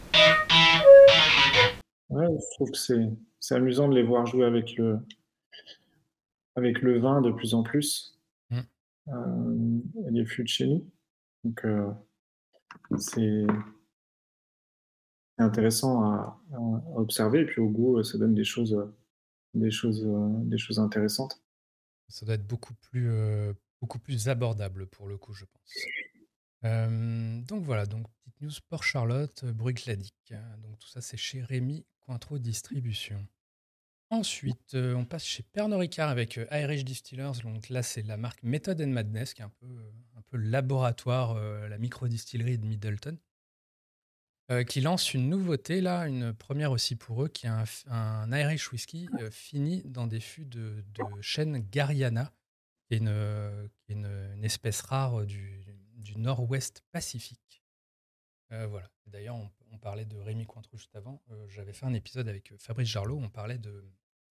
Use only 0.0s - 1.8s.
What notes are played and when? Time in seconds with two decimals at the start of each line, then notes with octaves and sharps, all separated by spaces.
0.14 E3 D#5
0.51 E3
0.77 D#5
0.85 C#5
1.09 E3
1.19 D#3
1.38 C#3
1.55 G#2 B4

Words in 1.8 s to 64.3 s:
je trouve que c'est amusant de les voir jouer avec le, avec le vin de plus en plus. Mmh. les fûts de chez nous. Donc, c'est intéressant à, observer. Et puis au goût, ça donne des choses, des choses, des choses intéressantes. Ça doit être beaucoup plus, euh, beaucoup plus abordable pour le coup, je pense. Euh, donc voilà, donc petite news Port Charlotte, Bruichladdich. Donc tout ça, c'est chez Rémi Cointreau Distribution. Ensuite, euh, on passe chez Pernod Ricard avec Irish Distillers. Donc là, c'est la marque Method and Madness, qui est un peu, un peu laboratoire, la micro-distillerie de Middleton. Euh, qui lance une nouveauté, là, une première aussi pour eux, qui est un, Irish Whisky euh, fini dans des fûts de, chêne Gariana, qui est une, espèce rare du, nord-ouest Pacifique. Euh, voilà. D'ailleurs, on, parlait de Rémi Cointreau juste avant. J'avais fait un épisode avec Fabrice Jarlot, on parlait de,